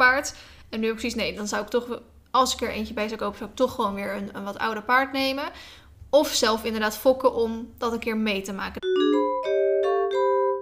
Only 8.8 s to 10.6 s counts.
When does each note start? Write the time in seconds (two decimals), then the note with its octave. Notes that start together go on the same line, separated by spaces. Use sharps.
8.83 F#4
8.96 D4 G#4
9.13 C5 B5
9.43 G4 C#5 D#5
9.83 G4 A4 F5 C#6
10.11 G4 C5 B5